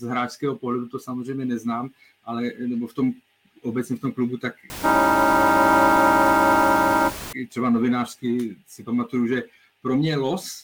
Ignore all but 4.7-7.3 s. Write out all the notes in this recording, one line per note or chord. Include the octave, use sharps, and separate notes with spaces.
A2 G3 C#4 D#4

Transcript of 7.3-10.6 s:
třeba novinářsky si pamatuju, že pro mě los,